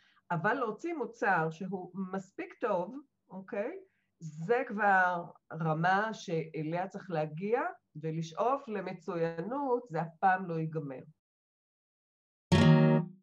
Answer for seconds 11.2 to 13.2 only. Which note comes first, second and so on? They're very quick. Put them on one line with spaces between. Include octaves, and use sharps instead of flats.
F#3 A3 A#3 D#3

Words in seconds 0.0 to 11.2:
אבל להוציא מוצר שהוא מספיק טוב, אוקיי? זה כבר רמה שאליה צריך להגיע, ולשאוף למצוינות זה אף פעם לא ייגמר,